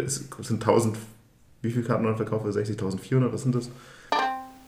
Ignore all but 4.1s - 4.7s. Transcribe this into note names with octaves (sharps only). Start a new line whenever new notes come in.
D4
C4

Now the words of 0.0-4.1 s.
Es sind 1000 wie viele Karten man verkauft? 60.400, was sind das?